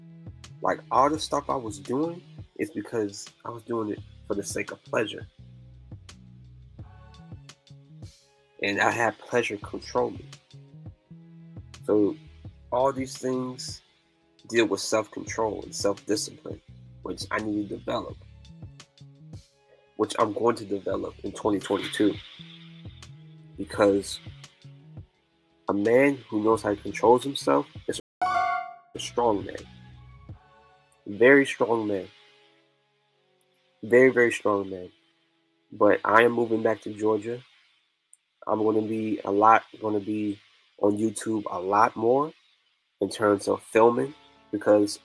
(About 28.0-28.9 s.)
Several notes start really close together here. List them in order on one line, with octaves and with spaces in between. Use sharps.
F#5 C#6 D6 F5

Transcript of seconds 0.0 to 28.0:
Like all the stuff I was doing is because I was doing it for the sake of pleasure. And I had pleasure control me. So all these things deal with self-control and self-discipline, which I need to develop. Which I'm going to develop in 2022. Because a man who knows how to control himself is